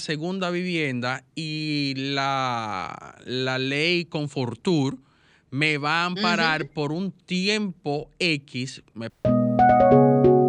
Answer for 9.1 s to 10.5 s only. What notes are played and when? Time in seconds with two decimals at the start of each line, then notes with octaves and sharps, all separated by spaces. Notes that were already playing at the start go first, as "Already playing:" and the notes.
9.25 B2 G#3 B3 D#5
9.59 F#5
9.69 D#5
9.80 C#5
9.91 C#3 B3 G#4
10.24 F#4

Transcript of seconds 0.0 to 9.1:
segunda vivienda y la, la ley Confortur me va a amparar por un tiempo X, me